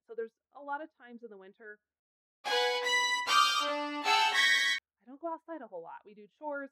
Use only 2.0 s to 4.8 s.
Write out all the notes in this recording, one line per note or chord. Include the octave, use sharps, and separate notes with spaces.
B4 F#5 G#5
B5 B6
D6 D#6 F6 G6
D4
G#4 F#5 G5 A5 E6
C#6 G6 G#6 A#6 B6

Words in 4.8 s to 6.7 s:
I don't go outside a whole lot. We do chores,